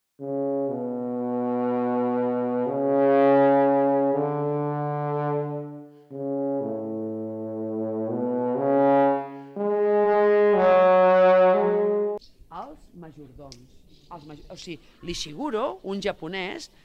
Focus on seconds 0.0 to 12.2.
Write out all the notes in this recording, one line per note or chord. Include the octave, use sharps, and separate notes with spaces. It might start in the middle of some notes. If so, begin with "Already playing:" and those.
C#3
B2
C#3
D3
C#3
A2
B2
C#3
G#3
G#3
F#3
G#3